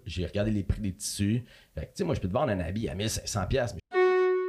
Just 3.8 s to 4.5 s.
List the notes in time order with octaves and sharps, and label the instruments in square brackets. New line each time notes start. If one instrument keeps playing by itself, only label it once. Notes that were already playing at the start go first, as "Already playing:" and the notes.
[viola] F#4